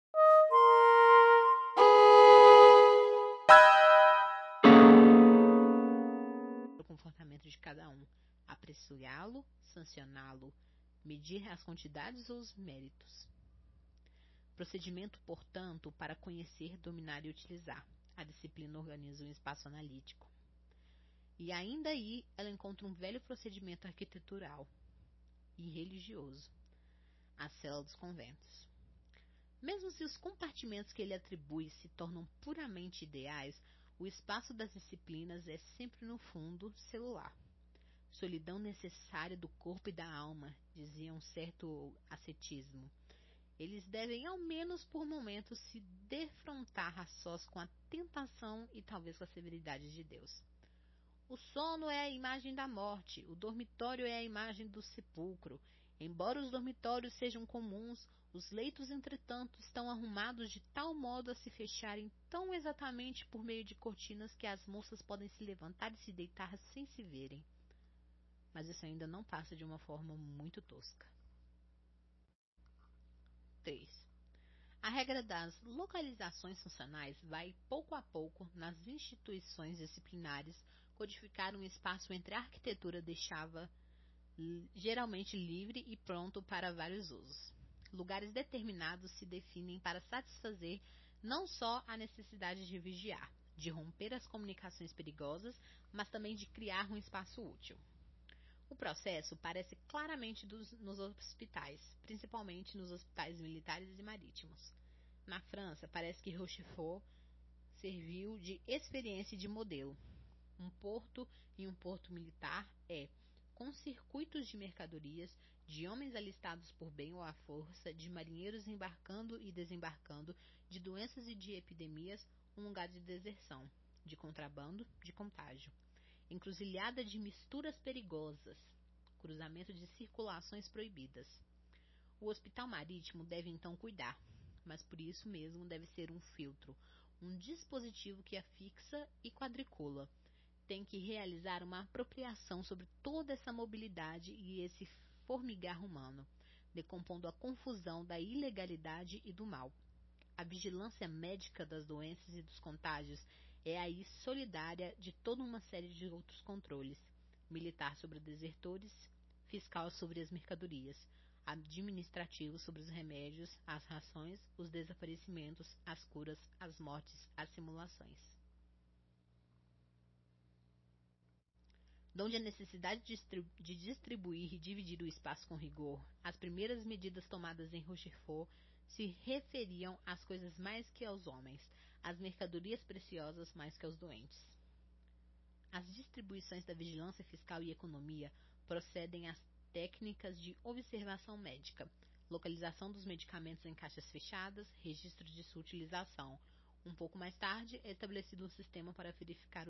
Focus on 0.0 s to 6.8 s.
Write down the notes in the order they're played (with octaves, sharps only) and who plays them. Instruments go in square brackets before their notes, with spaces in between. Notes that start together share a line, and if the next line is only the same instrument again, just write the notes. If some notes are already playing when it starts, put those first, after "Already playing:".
[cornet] D#5
[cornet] A#4 [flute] C6
[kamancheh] G#4 B4
[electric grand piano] D#5 G5 B5 E6 F#6 G#6
[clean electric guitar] A#3 B3 C#4 D#4 G#4 A4